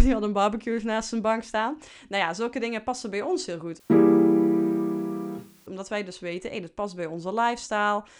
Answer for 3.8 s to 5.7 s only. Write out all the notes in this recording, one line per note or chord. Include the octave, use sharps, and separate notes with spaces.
E3 G3 A#3 E4 G4 G#4